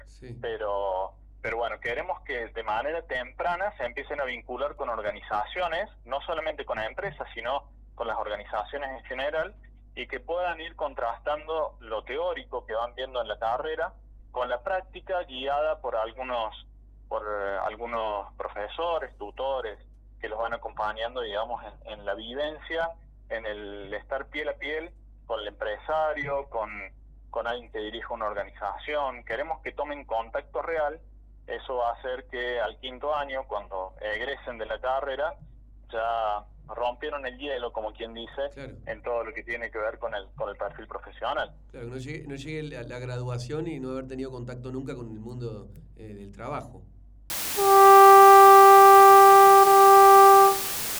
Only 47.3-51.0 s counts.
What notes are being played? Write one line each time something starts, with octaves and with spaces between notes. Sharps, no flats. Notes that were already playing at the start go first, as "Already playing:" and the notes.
G4
G4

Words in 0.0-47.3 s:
Sí. Pero, pero bueno, queremos que de manera temprana se empiecen a vincular con organizaciones, no solamente con empresas, sino con las organizaciones en general, y que puedan ir contrastando lo teórico que van viendo en la carrera con la práctica guiada por algunos por eh, algunos profesores, tutores que los van acompañando, digamos, en, la vivencia, en el estar piel a piel con el empresario, con, con alguien que dirige una organización. Queremos que tomen contacto real. Eso va a hacer que al quinto año, cuando egresen de la carrera, ya rompieron el hielo, como quien dice, claro. en todo lo que tiene que ver con el, con el perfil profesional. Claro, no llegue, no llegue la, la, graduación y no haber tenido contacto nunca con el mundo eh, del trabajo.